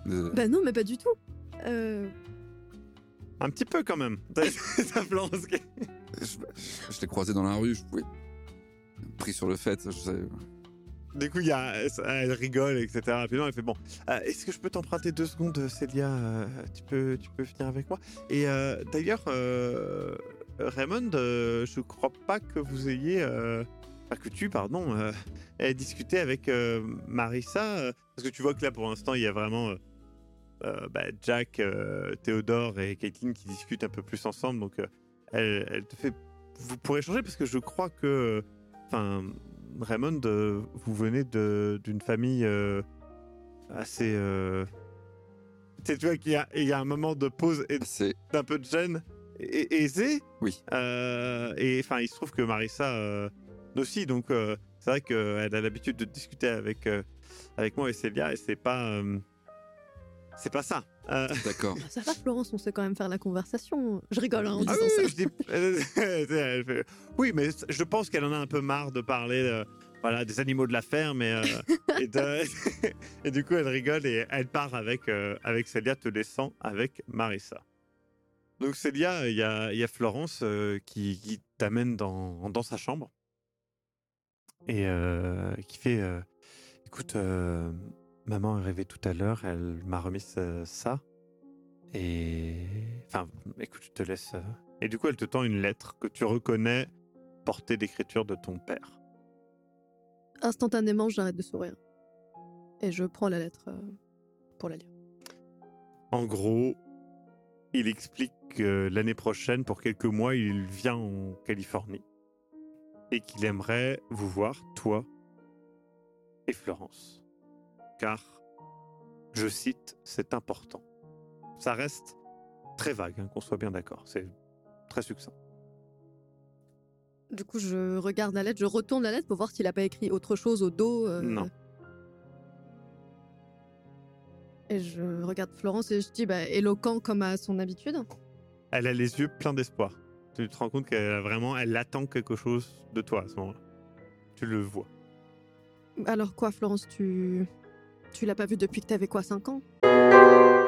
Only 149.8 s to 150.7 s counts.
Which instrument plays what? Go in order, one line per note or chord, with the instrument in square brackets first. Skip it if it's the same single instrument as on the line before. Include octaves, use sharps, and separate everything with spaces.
[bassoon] B2 [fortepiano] G#4
[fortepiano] G4 C5